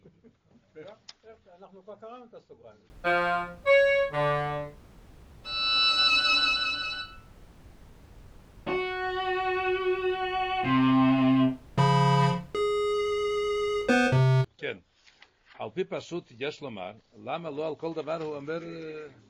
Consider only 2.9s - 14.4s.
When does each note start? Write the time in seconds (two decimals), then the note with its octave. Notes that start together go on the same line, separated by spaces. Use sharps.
3.05 F3
3.66 C#5
4.11 D3
5.51 E6 F#6
8.68 F#4
10.64 C3
11.78 C#3 F3 B5
12.55 G#4
13.89 B3 B4 C5
14.12 C3